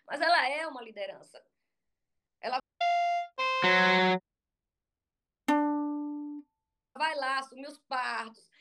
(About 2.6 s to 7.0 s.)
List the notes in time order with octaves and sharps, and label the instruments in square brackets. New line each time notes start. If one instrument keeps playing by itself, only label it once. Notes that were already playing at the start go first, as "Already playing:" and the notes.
[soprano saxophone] F5
C5
[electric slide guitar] F#3
[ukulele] D4